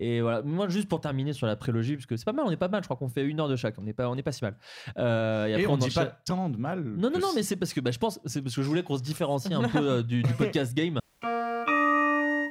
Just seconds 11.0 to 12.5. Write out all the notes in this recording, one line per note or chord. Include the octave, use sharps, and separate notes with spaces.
A#3 A#4
D4 A#5 D6 D#6